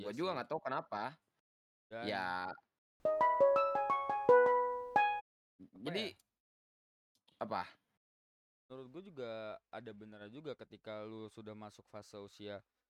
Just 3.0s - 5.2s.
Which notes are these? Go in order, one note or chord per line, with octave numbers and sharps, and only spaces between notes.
D#5
B5
C#5
E6
G#5
C#6
G#5
B4
B5
G#5